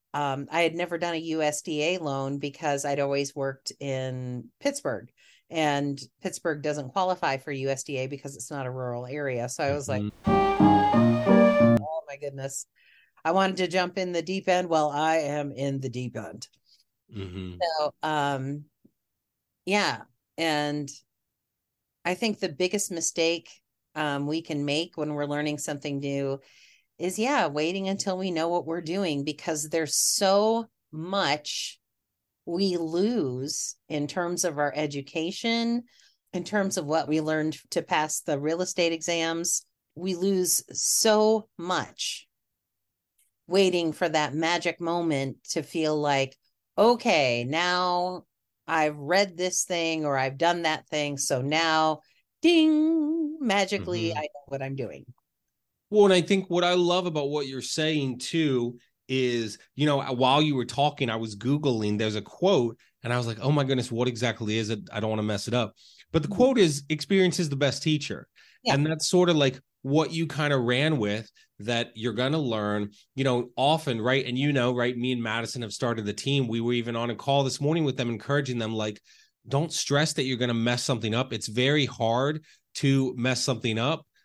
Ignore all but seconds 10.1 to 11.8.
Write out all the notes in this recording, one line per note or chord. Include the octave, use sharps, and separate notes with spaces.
G#1 G4
G2 D#3 G#4
A#2 D#5
G3 A#3 D5
A#2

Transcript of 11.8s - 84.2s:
like, oh my goodness, I wanted to jump in the deep end. Well, I am in the deep end. Mm-hmm. So, um, yeah, and I think the biggest mistake um, we can make when we're learning something new is yeah, waiting until we know what we're doing because there's so much we lose in terms of our education, in terms of what we learned to pass the real estate exams. We lose so much waiting for that magic moment to feel like, okay, now I've read this thing or I've done that thing. So now, ding, magically, mm-hmm. I know what I'm doing. Well, and I think what I love about what you're saying too is, you know, while you were talking, I was Googling, there's a quote, and I was like, oh my goodness, what exactly is it? I don't want to mess it up. But the mm-hmm. quote is experience is the best teacher. Yeah. And that's sort of like what you kind of ran with that you're going to learn, you know, often, right? And you know, right? Me and Madison have started the team. We were even on a call this morning with them, encouraging them, like, don't stress that you're going to mess something up. It's very hard to mess something up.